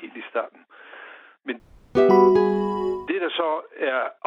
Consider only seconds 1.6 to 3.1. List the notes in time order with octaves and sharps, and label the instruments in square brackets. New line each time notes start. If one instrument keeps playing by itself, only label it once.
[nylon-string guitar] B3 G4 E5
[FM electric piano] G3 F#4 B5
[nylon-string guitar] G#4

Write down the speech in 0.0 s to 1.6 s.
helt i starten. Men